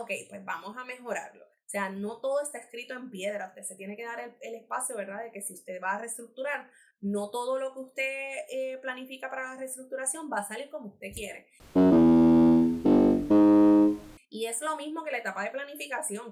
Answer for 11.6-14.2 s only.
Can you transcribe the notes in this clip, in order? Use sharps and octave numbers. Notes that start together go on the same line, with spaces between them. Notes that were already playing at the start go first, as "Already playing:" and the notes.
F#2
E2
G1
G#2